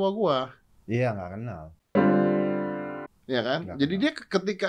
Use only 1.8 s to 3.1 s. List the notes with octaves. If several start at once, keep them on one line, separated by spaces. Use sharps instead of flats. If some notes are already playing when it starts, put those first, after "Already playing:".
D3 G3 C4 F4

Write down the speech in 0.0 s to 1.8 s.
tua gua Iya nggak kenal.